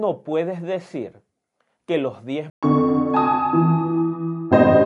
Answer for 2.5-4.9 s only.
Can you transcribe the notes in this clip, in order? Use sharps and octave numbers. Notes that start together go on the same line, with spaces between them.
F2 D3 C#6
G#5 A5 D#6
E3
A1 G2 C5 D#5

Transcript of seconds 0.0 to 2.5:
no puedes decir que los diez